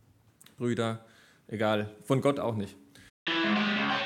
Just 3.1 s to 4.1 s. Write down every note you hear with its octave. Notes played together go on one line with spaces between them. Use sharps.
E3
G#2
G#3 G4
C#2
C#5 G5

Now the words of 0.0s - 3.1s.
Brüder, egal, von Gott auch nicht.